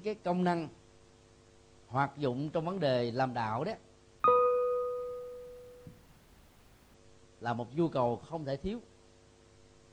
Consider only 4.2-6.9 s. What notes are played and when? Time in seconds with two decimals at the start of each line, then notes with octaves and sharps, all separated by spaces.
4.24 B4 D#6